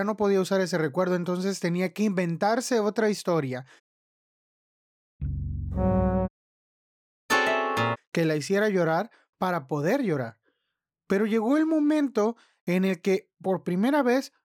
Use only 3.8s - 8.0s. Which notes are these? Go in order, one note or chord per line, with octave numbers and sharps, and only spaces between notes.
F#1 C#2
C2 G#2 F#3
C4 C#4 F#4 G#4 A4 D5
E5
A#2